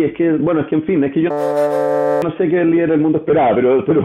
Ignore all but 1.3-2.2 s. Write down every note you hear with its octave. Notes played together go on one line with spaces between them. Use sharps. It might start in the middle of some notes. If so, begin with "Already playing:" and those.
Already playing: D3
C5
D5
C5